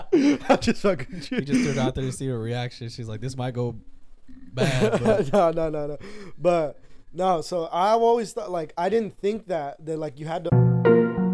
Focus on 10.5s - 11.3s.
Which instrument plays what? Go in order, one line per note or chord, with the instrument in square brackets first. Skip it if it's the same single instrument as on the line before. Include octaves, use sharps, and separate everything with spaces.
[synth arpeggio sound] B2 [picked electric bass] F3
[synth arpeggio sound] A#3 F4 A#4
[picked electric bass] F#3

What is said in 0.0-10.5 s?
I just fucking. you just threw it out there to see her reaction. She's like, "This might go bad." But no, no, no, no. But no, so I've always thought like I didn't think that that like you had to